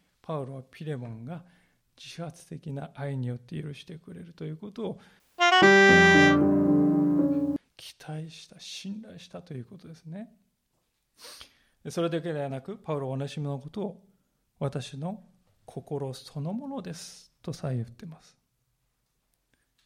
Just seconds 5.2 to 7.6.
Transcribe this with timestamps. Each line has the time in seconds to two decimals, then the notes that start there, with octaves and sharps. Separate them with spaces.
5.40 F4
5.52 F#4
5.62 G3 G4
5.89 F2
6.14 D3
6.41 G3
6.67 D3
6.92 D3
7.19 C#4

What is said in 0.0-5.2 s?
パウロはピレモンが自発的な愛によって許してくれるということを